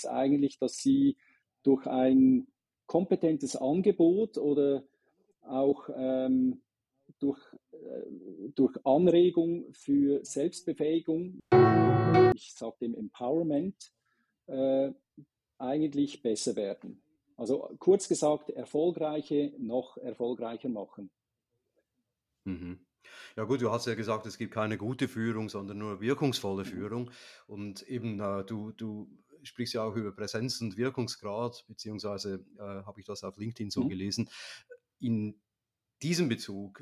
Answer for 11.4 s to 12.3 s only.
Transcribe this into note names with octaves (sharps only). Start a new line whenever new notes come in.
A2 F#4
E3
A2
E3
F#4